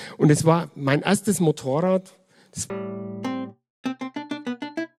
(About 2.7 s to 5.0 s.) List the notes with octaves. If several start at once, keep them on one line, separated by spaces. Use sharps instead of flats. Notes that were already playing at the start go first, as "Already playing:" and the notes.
Already playing: A2 G3
C4
C4
C4
D4
D4
B3
D4
E4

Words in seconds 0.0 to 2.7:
Und es war mein erstes Motorrad, das